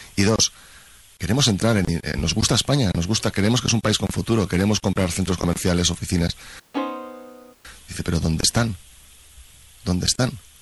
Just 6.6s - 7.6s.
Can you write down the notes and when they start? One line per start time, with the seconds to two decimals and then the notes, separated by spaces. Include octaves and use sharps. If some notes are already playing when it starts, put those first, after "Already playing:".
6.74 B3 C#4 D#4 B4 C5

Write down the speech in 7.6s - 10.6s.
Dice, pero ¿dónde están? ¿Dónde están?